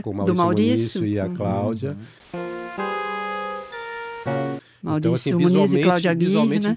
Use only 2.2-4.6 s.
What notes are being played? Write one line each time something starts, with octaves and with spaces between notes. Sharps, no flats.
F3 A#3 F4
G3 G#4 B4 C5
A#4 A6
A#2 C#3 A#3 F#4